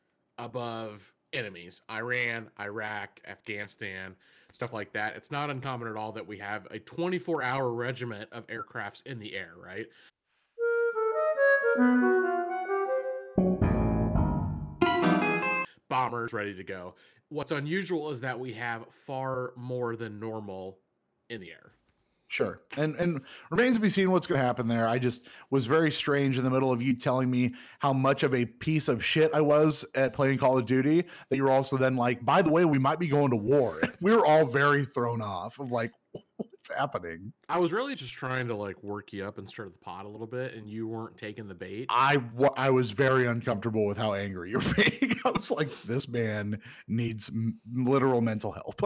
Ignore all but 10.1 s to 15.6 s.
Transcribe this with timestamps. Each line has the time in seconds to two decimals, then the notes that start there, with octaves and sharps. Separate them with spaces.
10.59 A#4
10.94 A4
11.14 D#5
11.36 C#5
11.63 A#4
11.77 B3
12.01 F#4
12.22 F4
12.48 F#5
12.67 G4
12.87 C5
13.38 F#3
13.61 A1 F2 B2
14.15 G1 D#2
14.82 F4 B5
15.02 E3 F3 G3 B3 D#4
15.22 G#4
15.42 C5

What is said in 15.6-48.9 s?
Bombers ready to go. What's unusual is that we have far more than normal in the air. Sure. And and remains to be seen what's going to happen there. I just was very strange in the middle of you telling me how much of a piece of shit I was at playing Call of Duty that you're also then like, by the way, we might be going to war. we were all very thrown off of like, what's happening? I was really just trying to like work you up and stir the pot a little bit, and you weren't taking the bait. I I was very uncomfortable with how angry you're being. I was like, this man needs m- literal mental help.